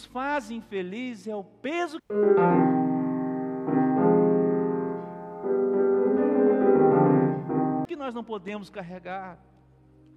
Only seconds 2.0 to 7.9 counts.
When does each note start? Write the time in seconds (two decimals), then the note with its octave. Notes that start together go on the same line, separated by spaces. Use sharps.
2.10 G#3
2.23 G3
2.37 F3
2.50 C3 D#3
3.67 C3 D#3
3.96 F3 G#3
5.43 G3 B3
5.73 G3 B3
5.94 B3
6.02 G#3 C4
6.17 B3 D4
6.32 G#3 C4
6.46 G#3 C4
6.61 G3 B3
6.75 D#3 G3
6.90 D3 F3
7.05 C3 D#3
7.49 C3 D#3